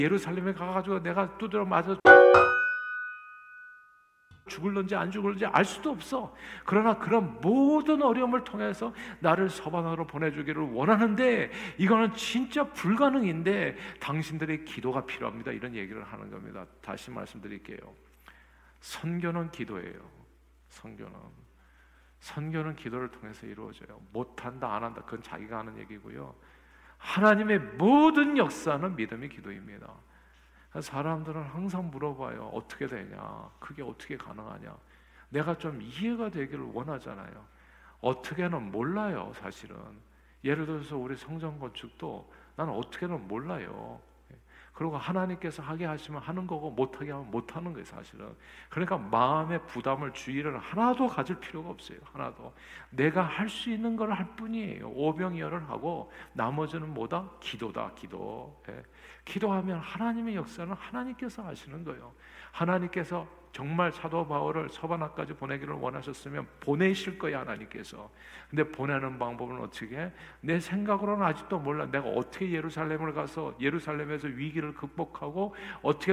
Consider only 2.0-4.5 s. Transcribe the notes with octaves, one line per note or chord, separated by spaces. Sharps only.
F#4 B4 C#5 G5 D6 F#6
D#6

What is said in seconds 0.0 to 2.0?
예루살렘에 가가지고 내가 두드려 맞아